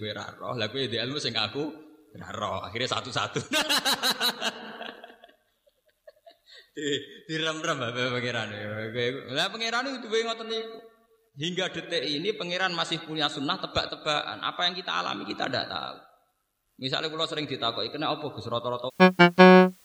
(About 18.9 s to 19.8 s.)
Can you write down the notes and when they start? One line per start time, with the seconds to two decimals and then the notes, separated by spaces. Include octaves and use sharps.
19.00 F#3
19.20 F3
19.39 F#3